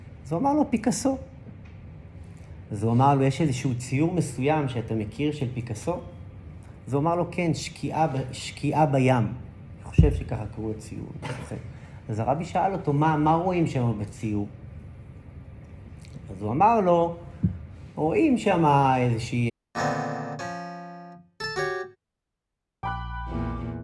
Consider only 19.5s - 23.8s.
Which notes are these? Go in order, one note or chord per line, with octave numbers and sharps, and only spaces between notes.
A#2 D3 D#3 B3 C4
F3 C#4
A4 A5
F#4 G4 C#5
A#1 G5 B5 D6 F#6
E2 A#2